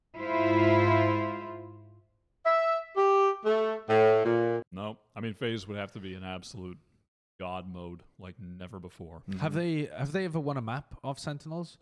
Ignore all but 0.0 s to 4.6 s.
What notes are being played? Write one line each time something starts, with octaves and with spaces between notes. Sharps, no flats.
G#2 E4 F4 C5
E5
G4
A3
A2
A#2